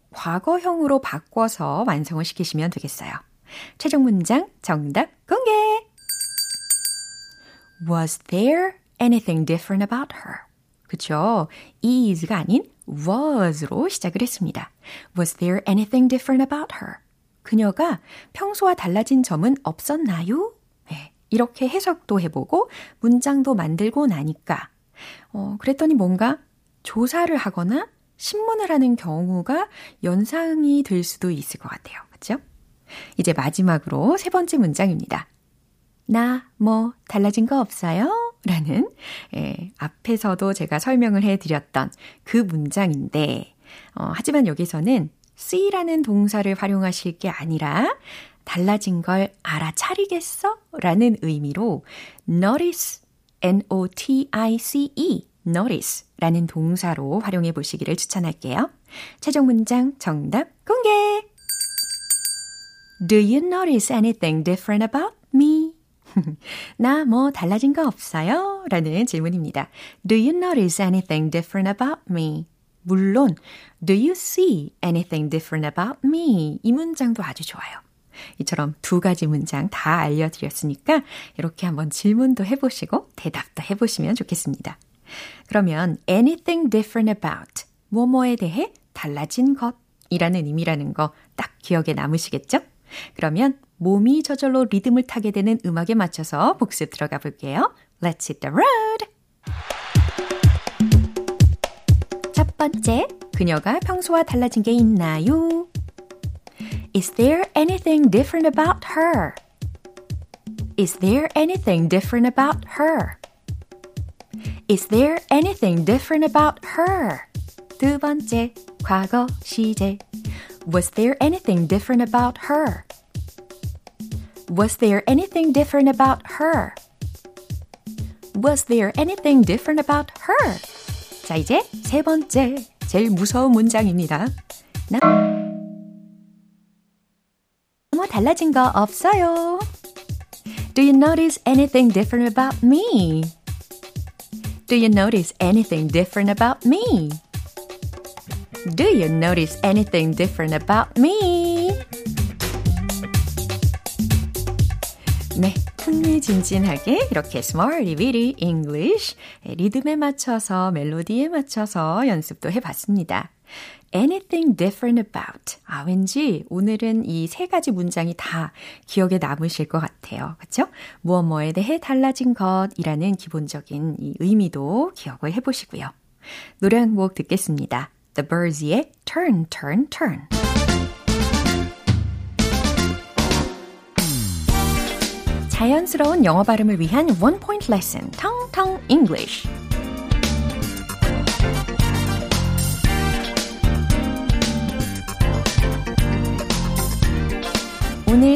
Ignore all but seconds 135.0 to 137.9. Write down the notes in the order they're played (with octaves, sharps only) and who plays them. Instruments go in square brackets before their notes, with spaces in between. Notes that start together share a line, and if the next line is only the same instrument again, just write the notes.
[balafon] F3 G#3 A3 D#4 D#5